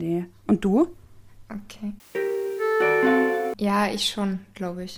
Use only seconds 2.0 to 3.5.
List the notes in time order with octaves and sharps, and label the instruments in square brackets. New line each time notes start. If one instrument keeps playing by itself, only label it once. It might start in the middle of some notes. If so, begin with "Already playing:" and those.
[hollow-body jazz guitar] G4 A#4
[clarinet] A4
[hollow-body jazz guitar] F#4 D5
C4 F#4 F5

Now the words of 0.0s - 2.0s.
nee. Und du? Okay.